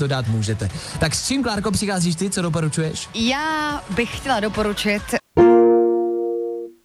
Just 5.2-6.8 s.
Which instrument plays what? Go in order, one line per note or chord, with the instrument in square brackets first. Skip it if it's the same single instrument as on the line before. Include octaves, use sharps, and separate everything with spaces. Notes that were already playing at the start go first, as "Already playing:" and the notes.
[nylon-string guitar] A#3 F4 A#4